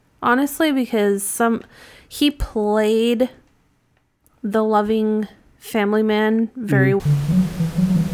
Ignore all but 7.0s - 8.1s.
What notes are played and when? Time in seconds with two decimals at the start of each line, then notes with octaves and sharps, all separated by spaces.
7.05 D3
7.28 E3
7.32 F#3
7.60 E3
7.78 F#3
7.90 F#3
7.96 E3